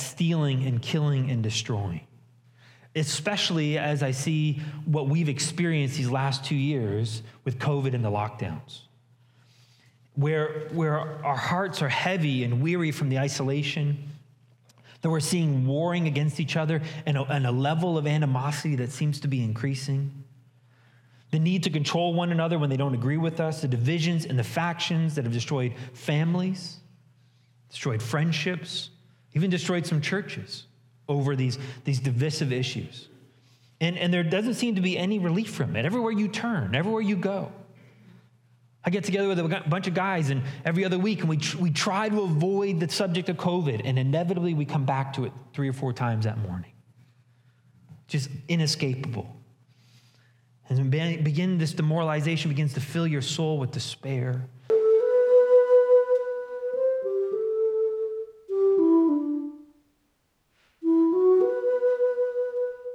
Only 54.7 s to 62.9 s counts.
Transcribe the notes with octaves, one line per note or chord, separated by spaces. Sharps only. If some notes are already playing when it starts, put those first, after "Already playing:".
Already playing: A4
B4
B4
C5
G4
A4
G4
E4
D4
E4
F#4
B4
B4